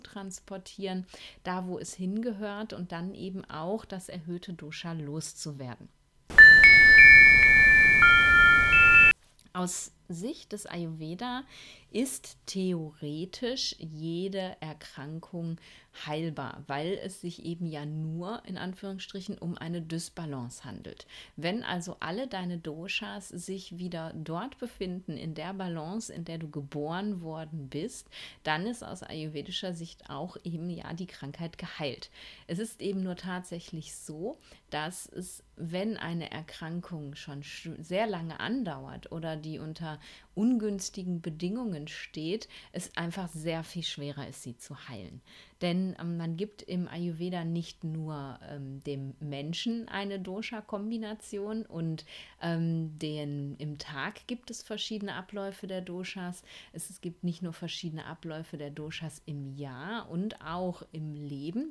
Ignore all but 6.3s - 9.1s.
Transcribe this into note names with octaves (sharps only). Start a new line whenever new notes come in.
A6
C#7
D7
C#7
F6
E7
E7